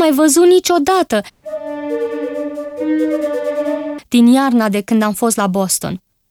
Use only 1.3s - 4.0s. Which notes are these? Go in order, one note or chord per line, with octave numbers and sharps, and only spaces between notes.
D4 D#5
D5
A#4
A#4
A#4
B4
D5
D5
D#4 B4
B4
D5
D4 D5
B4
D5
D5
D#5